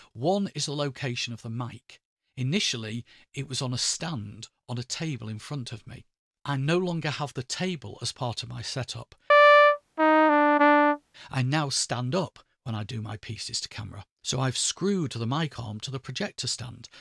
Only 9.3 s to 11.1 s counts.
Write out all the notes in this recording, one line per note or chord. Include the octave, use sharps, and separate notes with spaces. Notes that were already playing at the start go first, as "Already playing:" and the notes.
Already playing: D5
D#4
D4
D4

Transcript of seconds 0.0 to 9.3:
One is the location of the mic. Initially, it was on a stand on a table in front of me. I no longer have the table as part of my setup.